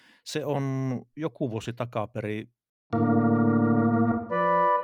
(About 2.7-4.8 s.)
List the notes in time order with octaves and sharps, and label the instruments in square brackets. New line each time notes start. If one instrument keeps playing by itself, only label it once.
[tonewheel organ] A2 A#3 [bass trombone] D3
[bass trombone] F3 [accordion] B4 D5 B5